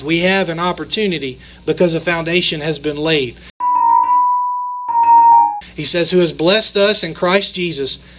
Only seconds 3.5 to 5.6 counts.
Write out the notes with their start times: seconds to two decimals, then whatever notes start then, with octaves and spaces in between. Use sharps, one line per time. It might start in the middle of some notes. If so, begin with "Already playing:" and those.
3.60 B5
3.75 A#5
3.89 B5
4.04 B5
4.89 A#5
5.03 A#5
5.18 A#5
5.32 G#5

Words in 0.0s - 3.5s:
We have an opportunity because a foundation has been laid.